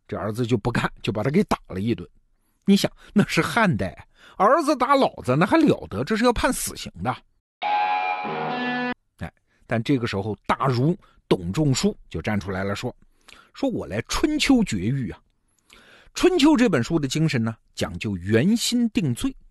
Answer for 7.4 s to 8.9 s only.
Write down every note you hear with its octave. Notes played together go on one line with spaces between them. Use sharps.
F#5 G#5
D#2 G#2
B3